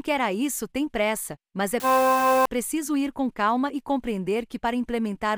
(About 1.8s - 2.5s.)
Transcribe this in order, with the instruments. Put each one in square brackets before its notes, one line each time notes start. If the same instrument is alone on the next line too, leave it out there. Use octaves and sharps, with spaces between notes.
[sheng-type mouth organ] C4 C5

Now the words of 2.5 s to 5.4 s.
preciso ir com calma e compreender que para implementar